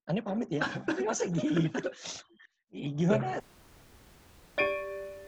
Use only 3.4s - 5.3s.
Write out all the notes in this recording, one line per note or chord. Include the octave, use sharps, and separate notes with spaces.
G4 D5 A6 D7 D#7